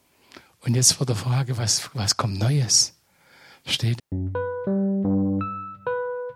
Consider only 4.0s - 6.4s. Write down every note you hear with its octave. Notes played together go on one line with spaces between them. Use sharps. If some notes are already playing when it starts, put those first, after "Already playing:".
F#2
B4
G3
G2
E6
B4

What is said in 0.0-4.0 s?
Und jetzt vor der Frage, was, was kommt Neues? Versteht